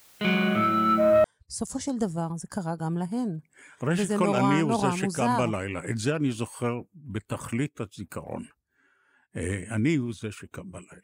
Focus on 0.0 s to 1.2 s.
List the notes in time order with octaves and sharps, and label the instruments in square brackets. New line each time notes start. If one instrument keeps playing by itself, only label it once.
[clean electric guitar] F#3 G#3
[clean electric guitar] A2 [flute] E6
[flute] D#5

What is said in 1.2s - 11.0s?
בסופו של דבר זה קרה גם להן. ראשית כל, נורא, אני הוא זה שקם מוזר. בלילה. את זה אני זוכר בתכלית הזיכרון. אה, אני הוא זה שקם בלילה.